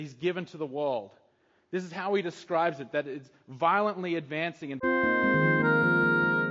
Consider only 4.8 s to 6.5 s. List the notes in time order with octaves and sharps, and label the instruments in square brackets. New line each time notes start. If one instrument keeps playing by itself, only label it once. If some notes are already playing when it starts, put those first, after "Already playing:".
[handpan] C4 F4 [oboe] C5
[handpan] A#3 D#4
G#3 C4
D#3
F3
A#3
[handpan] G#3 [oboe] A#4
[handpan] F3 A#3
G#3
F3 A#3
G#3